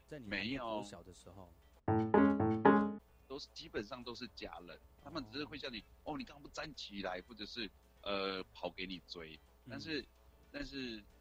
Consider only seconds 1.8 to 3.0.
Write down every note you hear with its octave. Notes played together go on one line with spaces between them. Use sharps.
A2
G#3 C#4
A2
G#3 C#4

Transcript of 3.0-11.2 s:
都是基本上都是假人，他们只是会叫你哦，你刚刚不站起来，或者是呃跑给你追，但是但是